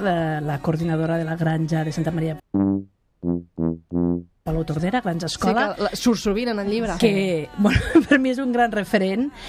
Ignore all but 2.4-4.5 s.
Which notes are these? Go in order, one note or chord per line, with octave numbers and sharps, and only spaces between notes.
G2
F2
E2
F2